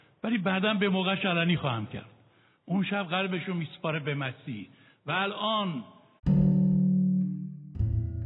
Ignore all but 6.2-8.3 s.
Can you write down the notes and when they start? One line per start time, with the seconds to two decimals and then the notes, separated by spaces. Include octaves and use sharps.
6.26 D3 F#3 D4
7.75 E2 A2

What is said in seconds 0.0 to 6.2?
ولی بعدا به موقعش علنی خواهم کرد. اون شب قلبشو میسپاره به مسیح و الان